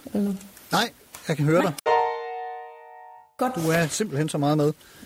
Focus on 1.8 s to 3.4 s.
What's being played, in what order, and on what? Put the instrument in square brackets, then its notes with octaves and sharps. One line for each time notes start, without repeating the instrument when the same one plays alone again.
[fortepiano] A#4 D#5 F#5 A5 A#5 C6